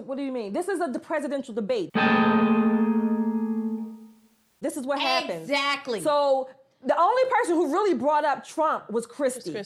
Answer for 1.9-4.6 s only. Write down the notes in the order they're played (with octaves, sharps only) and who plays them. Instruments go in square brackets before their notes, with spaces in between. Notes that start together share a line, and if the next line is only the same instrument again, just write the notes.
[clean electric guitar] A3 A#3 G#4 D#5 G5 A5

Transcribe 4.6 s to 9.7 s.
This is what happens. Exactly. So the only person who really brought up Trump was Christie.